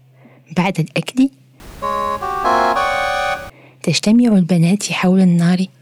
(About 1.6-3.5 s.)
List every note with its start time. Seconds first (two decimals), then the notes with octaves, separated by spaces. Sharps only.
1.82 G#3 C#5
2.21 F#4 G4
2.44 A#3 C4 F4 F#4 E5 G#5
2.76 C#5 D5 F#5 G5 C#6 D#6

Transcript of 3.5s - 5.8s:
تجتمع البنات حول النار